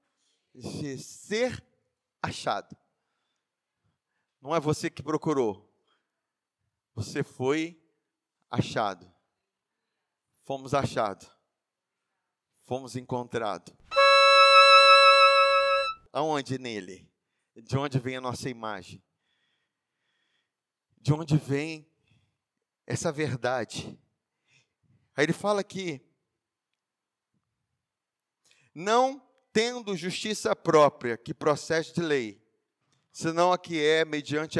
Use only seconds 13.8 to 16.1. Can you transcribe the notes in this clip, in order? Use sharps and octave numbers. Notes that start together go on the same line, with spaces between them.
C#5 E6